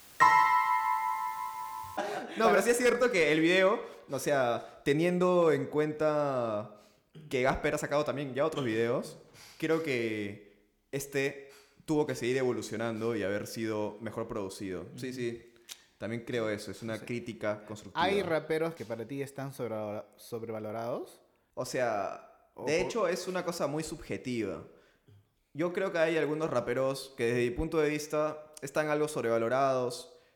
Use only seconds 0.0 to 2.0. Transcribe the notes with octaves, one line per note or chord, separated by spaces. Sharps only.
A5 B5 C6 E6 A#6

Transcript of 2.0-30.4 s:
No, pero sí es cierto que el video, o sea, teniendo en cuenta que Gasper ha sacado también ya otros videos, creo que este tuvo que seguir evolucionando y haber sido mejor producido. Sí, sí. También creo eso, es una crítica constructiva. ¿Hay raperos que para ti están sobrevalora- sobrevalorados? O sea, de hecho es una cosa muy subjetiva. Yo creo que hay algunos raperos que desde mi punto de vista están algo sobrevalorados,